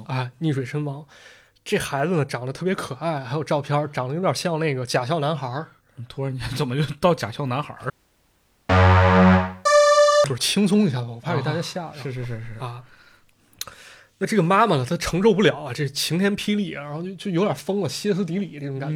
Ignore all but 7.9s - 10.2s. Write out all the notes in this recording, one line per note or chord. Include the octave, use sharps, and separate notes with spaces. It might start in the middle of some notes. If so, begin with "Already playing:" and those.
F#2
D5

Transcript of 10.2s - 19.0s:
就是轻松一下吧，我怕给大家吓着。是是是是，啊。那这个妈妈呢，她承受不了啊，这晴天霹雳，然后就就有点疯了，歇斯底里这种感觉。